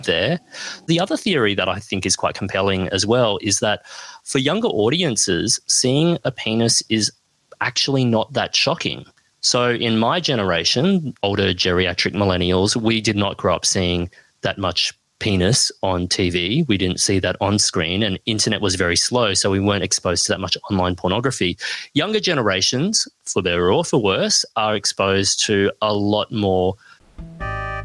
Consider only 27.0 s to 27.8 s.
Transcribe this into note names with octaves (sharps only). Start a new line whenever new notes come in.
E3
G#1 G4 D5 D#5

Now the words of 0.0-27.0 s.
there. The other theory that I think is quite compelling as well is that for younger audiences, seeing a penis is actually not that shocking. So in my generation, older geriatric millennials, we did not grow up seeing that much penis on TV. We didn't see that on screen, and internet was very slow, so we weren't exposed to that much online pornography. Younger generations, for better or for worse, are exposed to a lot more